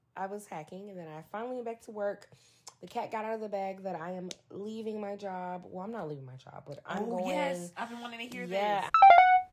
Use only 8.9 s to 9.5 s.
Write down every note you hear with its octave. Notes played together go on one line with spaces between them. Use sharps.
E6
G5
F5
F#5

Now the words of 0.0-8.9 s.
I was hacking and then I finally went back to work. The cat got out of the bag that I am leaving my job. Well, I'm not leaving my job, but I'm oh going yes, I've been wanting to hear yeah, this.